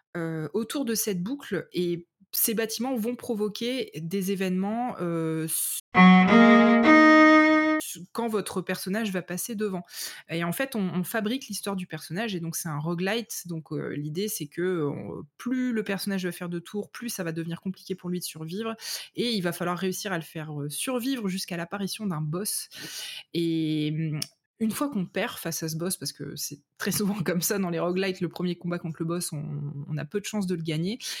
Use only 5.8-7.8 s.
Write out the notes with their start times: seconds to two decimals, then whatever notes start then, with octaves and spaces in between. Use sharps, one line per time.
5.94 F#3
6.28 G#3 A#3
6.83 D#4